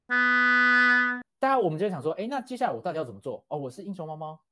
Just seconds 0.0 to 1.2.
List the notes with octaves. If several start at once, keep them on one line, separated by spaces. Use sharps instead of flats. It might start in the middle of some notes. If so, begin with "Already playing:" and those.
B3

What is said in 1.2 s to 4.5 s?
大家我们就想说，诶，那接下来我到底要怎么做？哦，我是英雄猫猫。